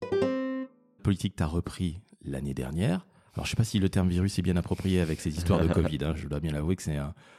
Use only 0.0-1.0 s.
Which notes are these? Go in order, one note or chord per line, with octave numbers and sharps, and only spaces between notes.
B4
G4
C4